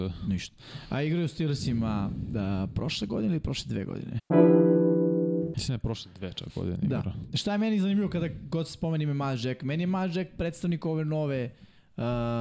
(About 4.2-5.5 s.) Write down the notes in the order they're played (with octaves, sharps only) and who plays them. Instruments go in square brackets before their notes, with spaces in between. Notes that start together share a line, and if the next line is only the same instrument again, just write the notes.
[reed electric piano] D#3 F3 D4 E4 G4 B4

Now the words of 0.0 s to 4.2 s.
Ništa. A igraju u Steelersima da, prošle godine ili prošle dve godine?